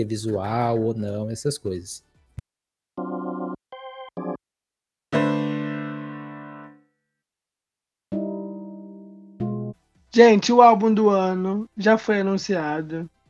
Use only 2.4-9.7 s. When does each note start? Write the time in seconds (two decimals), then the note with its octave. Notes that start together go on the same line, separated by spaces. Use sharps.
2.98 F#3 C4 D4 F4
3.72 C5 G5
4.17 F3 F#3 C4 D4 G#4 D5
5.12 D3 A3 D4 B4 C5
8.12 G3 D#4 E4
9.40 B2 G#3 F4